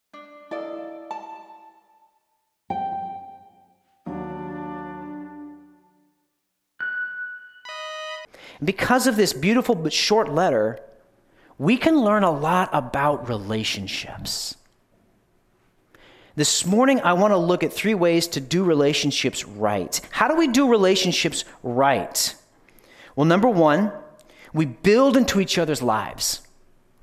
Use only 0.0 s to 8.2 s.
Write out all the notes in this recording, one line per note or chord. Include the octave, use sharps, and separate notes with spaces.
D4
E4 A4 D5 D#5 F5
A5
G5
D#2 F#3 D4
F#6
D#5 B5